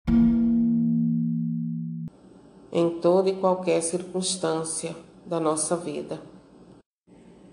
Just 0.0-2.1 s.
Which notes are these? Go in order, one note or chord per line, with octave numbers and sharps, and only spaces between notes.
E3 A#3